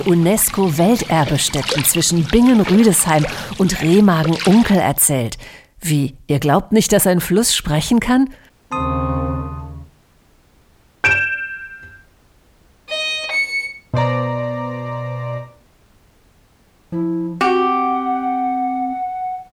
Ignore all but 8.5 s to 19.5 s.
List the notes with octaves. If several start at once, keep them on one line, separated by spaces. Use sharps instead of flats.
D#2 C#3 C4 A5 C6 D#6
G6 D7 E7
D#5
C#7
B2 C5 D5 A#5
F3 E4
C4 F#4 G4 F#5